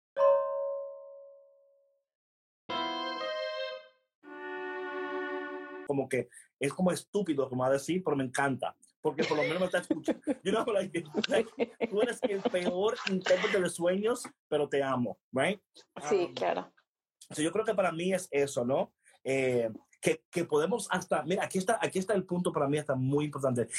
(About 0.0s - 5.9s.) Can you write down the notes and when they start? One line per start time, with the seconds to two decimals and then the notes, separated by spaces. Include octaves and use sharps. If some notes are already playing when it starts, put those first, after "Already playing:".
0.17 C#5 D#5 A#5 C6
2.70 B3 E4 F4 C5
3.21 D#5
4.27 D4 F#4